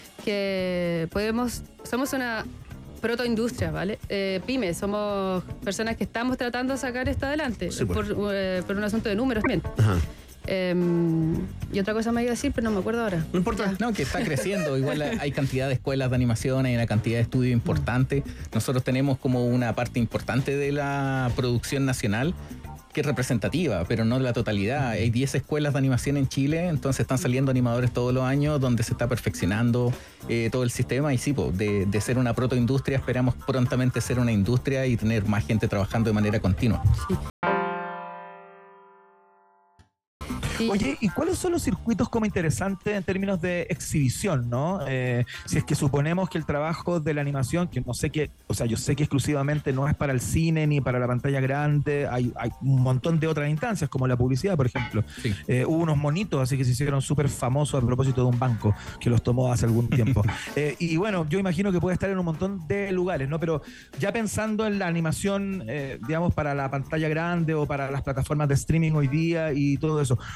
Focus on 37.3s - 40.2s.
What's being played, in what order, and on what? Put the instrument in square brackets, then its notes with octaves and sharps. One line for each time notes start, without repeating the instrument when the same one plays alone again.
[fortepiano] F3 G3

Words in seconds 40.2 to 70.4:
Oye, ¿y cuáles son los circuitos como interesantes en términos de exhibición, no? Eh, si es que suponemos que el trabajo de la animación, que no sé qué, o sea, yo sé que exclusivamente no es para el cine ni para la pantalla grande, hay, hay un montón de otras instancias, como la publicidad, por ejemplo. Eh, hubo unos monitos, así que se hicieron súper famosos a propósito de un banco que los tomó hace algún tiempo. Eh, y bueno, yo imagino que puede estar en un montón de lugares, ¿no? Pero ya pensando en la animación, eh, digamos, para la pantalla grande o para las plataformas de streaming hoy día y todo eso,